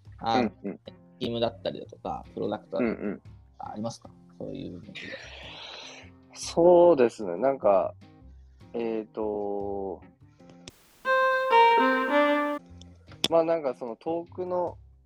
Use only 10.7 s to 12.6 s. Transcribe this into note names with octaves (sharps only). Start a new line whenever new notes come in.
C5
A#4
C4
D4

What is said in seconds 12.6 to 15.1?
まあなんかそのトークの、